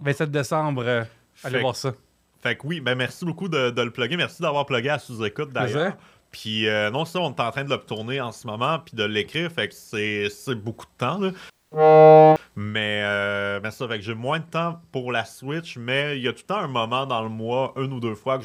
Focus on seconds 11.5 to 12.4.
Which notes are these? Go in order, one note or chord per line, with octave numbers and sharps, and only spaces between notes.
D#3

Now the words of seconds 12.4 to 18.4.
Mais, euh, mais ça, fait que j'ai moins de temps pour la Switch, mais il y a tout le temps un moment dans le mois, une ou deux fois, que